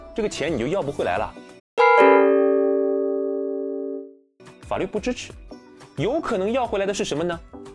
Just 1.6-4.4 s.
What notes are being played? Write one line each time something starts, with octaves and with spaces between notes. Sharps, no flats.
A#4 B4 G#5 B5 F6 C7
C#4 G4 A4 D5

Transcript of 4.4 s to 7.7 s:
法律不支持。有可能要回来的是什么呢？